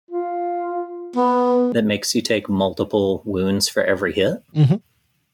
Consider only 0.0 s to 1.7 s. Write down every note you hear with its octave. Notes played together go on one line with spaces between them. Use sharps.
F4
B3 B4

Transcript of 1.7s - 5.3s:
That makes you take multiple wounds for every hit. Mm-hmm.